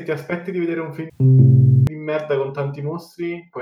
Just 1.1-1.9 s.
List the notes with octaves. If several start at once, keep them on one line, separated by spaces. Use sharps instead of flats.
C3
A2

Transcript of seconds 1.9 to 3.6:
di merda con tanti mostri può